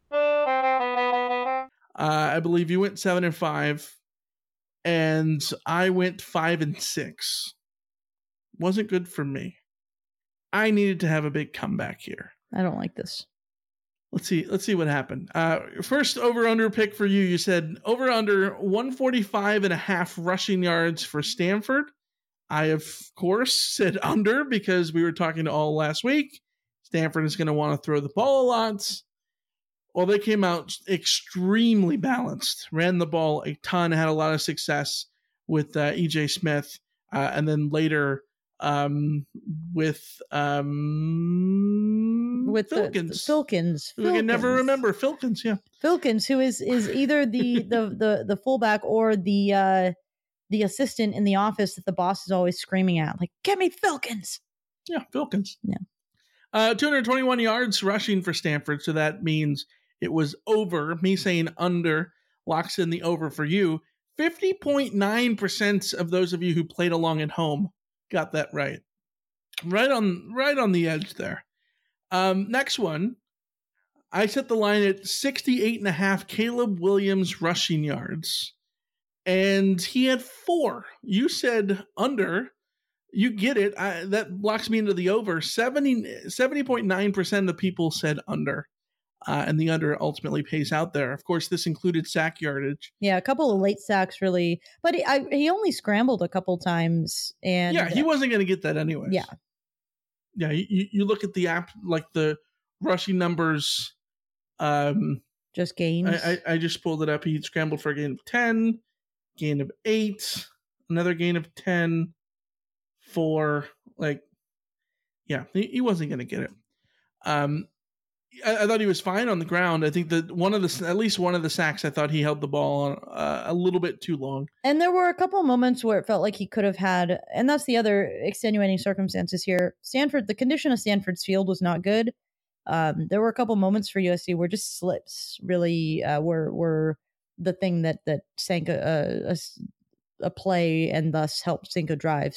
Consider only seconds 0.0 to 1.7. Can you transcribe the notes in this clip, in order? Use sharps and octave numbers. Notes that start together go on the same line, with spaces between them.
D4
C4
C4
B3
B3
B3
B3
C4